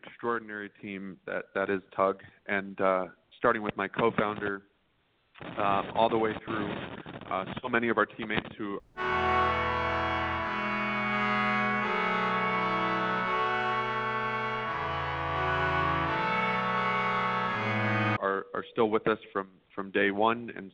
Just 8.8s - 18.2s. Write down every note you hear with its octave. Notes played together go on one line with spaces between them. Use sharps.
E2 B2 A3 F#4
E4
B2 G#3 B3 E4
G#4
B2 F#3 A3 G#4
E4
B2 A3 F#4
E2 C#3 E3 E4
F#4
B2 F#3 A3 A4
G#4
A2 G#3 B3 G#4
D#4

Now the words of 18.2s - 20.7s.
are are still with us from from day one, and